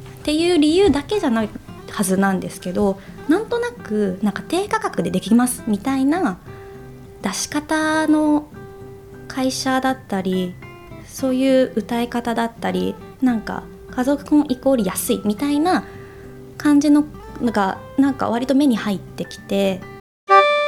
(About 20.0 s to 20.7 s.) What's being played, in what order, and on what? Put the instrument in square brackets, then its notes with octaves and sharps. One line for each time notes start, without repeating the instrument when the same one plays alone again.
[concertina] G4 [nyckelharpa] D5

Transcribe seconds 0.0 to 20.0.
ていう理由だけじゃないはずなんですけどなんとなくなんか低価格でできますみたいな出し方の会社だったりそういう歌い方だったりなんか家族婚イコール安いみたいな感じのなんかなんか割と目に入ってきて